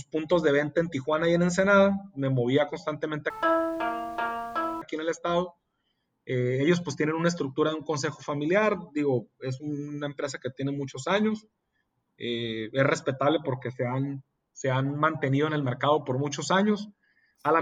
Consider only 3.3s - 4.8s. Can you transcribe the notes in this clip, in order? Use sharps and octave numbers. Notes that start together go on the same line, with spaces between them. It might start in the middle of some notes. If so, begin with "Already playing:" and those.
Already playing: A4
E4
A#3
A#3
E4